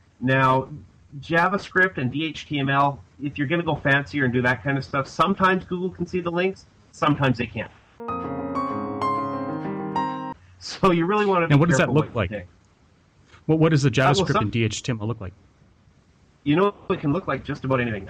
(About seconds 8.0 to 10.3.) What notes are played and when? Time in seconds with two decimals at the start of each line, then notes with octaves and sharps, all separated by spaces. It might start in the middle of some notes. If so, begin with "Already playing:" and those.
Already playing: A#3
8.08 F2 D#6
8.24 C#3
8.39 C#3
8.54 C4 C#6
8.70 G#2
8.86 G#2
9.01 C#3 C6
9.17 C#3
9.33 C4
9.48 D#3
9.65 G3
9.79 D#3
9.95 C4 A#5